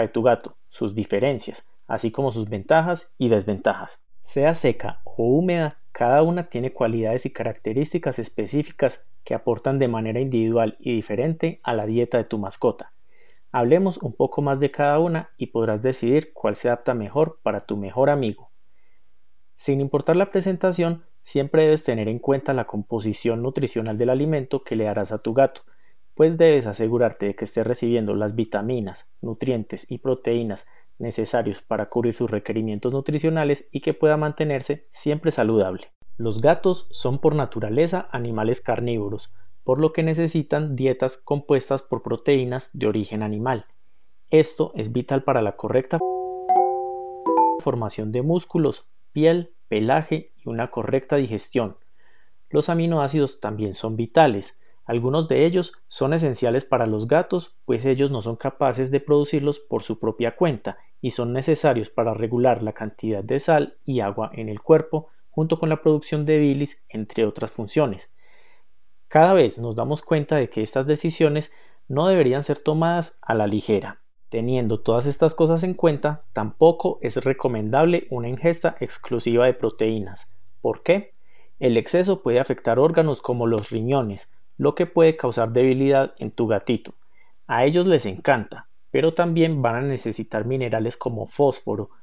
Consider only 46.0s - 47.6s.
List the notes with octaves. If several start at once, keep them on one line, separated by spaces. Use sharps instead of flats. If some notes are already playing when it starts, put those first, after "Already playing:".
Already playing: F#4 C5 F#5
F#5
F#4 C5 G5
E4 G4 B4 B5
A5